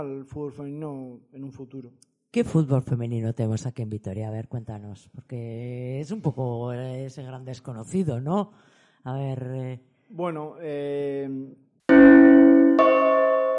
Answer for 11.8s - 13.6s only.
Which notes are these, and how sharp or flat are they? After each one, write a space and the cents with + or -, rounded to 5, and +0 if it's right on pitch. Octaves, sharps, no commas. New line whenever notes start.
C#4 +0 E4 -10 C5 -30
C5 +0 D#5 +45 C#6 +0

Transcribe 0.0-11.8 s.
al fútbol femenino en un futuro. ¿Qué fútbol femenino tenemos aquí en Vitoria? A ver, cuéntanos, porque es un poco ese gran desconocido, ¿no? A ver. Eh... Bueno, eh,